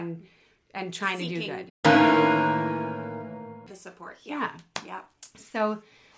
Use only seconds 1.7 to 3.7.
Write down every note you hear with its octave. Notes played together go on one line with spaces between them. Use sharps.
A2 D#3 E3 A#3 C#4